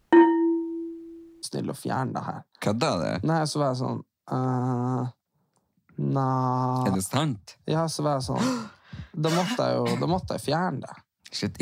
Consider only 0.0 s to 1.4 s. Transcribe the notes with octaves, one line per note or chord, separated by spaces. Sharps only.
E4